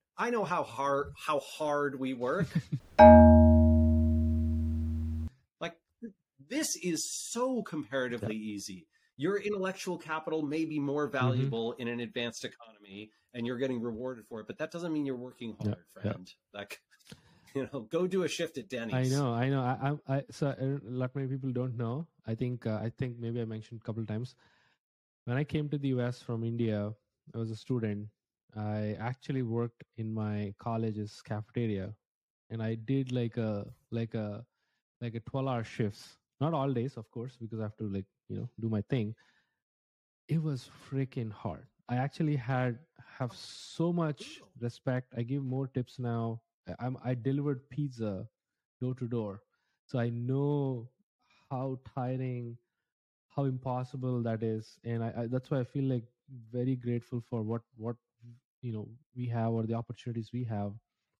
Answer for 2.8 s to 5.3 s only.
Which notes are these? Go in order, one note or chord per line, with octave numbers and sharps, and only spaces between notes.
E2 A#3 D#5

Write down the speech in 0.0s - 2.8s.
I know how hard how hard we work.